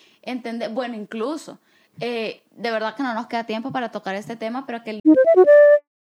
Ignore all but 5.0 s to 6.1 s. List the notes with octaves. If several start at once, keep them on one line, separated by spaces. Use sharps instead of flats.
D#4
C5
E5
F#4
D5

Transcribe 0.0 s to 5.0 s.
entender, bueno, incluso, eh, de verdad que no nos queda tiempo para tocar este tema, pero que el